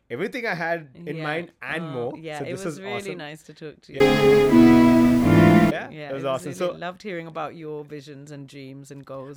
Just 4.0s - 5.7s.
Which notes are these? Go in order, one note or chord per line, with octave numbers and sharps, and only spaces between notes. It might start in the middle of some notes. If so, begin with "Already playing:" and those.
Already playing: D3 A3 C4 G#4
B2 B3 E4
G#2 E3 A3 D4 F4